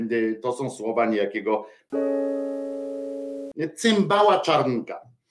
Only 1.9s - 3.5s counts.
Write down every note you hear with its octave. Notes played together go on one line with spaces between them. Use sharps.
C#4 G#4 A4 C#5 D#5